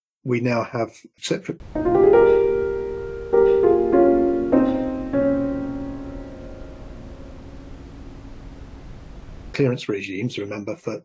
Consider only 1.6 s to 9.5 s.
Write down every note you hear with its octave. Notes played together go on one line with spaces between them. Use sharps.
D#4
F4
G4
G#4
G4 A#4
G4 A#4
F4 G#4
C#4 F4
C4 D#4
C#4